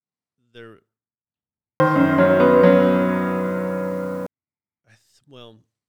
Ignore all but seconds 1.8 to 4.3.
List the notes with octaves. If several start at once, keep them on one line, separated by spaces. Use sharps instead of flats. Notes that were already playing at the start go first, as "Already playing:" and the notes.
Already playing: D#3 C5
F#2
F#3
B3
F#3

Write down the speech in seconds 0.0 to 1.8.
they're